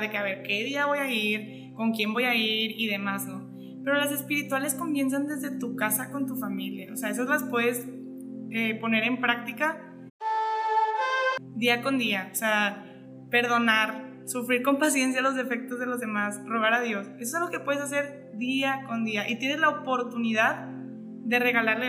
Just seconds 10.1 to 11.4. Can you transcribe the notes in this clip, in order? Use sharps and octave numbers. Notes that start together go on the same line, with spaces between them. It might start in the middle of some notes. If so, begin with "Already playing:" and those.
A4
C5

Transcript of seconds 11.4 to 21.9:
día con día, o sea, perdonar, sufrir con paciencia los defectos de los demás, rogar a Dios. Eso es lo que puedes hacer día con día y tienes la oportunidad de regalarle